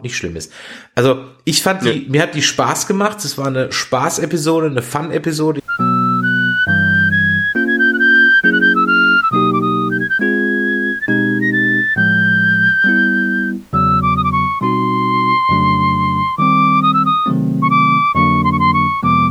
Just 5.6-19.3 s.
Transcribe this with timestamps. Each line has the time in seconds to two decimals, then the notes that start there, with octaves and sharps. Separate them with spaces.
5.68 F6
5.79 B2 F#3 B3 E6
6.23 F#6
6.67 G2 E3 G3 G6
7.11 G#6
7.55 A#3 C#4 F4 G6
7.67 G#6
7.79 G6
7.93 F#6
7.99 G6
8.43 F#3 A#3 C#4 E4 G#4 G6
8.52 F#6
8.61 G6
8.75 E6
8.87 F6
9.23 E6
9.31 B2 F#3 A#3 D#4 G4 D#6
9.53 D6
9.61 D#6
9.91 G6
10.00 G#6
10.09 G6
10.19 G#3 C4 F4 G#4 G#6
11.01 A6
11.08 B2 G#3 C4 D#4 G4 G#6
11.41 A#6
11.52 A6
11.96 A2 F3 G#3 G6
12.84 G3 B3 E4
13.73 E2 C#3 F#3 B3 E6
14.02 D6
14.17 D#6
14.24 D6
14.32 C#6
14.61 B2 G3 C4 D#4 F#4 C6
15.49 F2 C#3 F#3 A3 D4
16.38 D#3 G3 C4 D6
16.82 D#6
16.94 E6
17.05 D#6
17.26 C3 D#3 F#3 A3 C4
17.62 C#6
17.70 D6
18.14 F2 D3 F#3 A#3 D4 C#6
18.44 C6
18.52 C#6
18.59 C6
18.73 C#6
19.03 F2 C3 F3 G#3 B3 D6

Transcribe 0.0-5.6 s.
nicht schlimm ist. Also ich fand die, mir hat die Spaß gemacht. Es war eine Spaß-Episode, eine Fun-Episode.